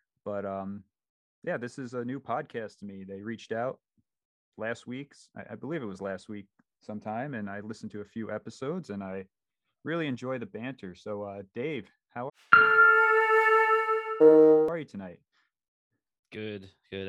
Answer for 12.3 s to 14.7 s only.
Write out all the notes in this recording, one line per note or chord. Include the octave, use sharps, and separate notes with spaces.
A4 F6
D#3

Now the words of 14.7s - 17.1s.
are you tonight? Good, good.